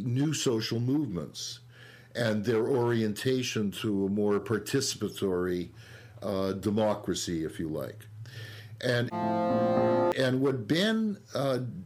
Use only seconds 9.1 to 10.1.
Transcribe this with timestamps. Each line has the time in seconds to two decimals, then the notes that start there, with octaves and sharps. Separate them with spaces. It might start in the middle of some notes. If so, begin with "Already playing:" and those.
Already playing: A2 F3
9.22 A2
9.50 A#1
9.76 A#1